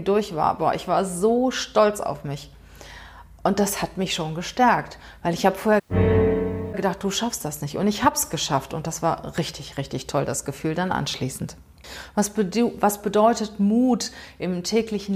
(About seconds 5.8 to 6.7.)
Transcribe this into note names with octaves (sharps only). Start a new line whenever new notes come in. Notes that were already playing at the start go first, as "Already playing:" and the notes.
G#1 F#2 D#3 A3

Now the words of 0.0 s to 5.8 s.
durch war, boah, ich war so stolz auf mich. Und das hat mich schon gestärkt, weil ich habe vorher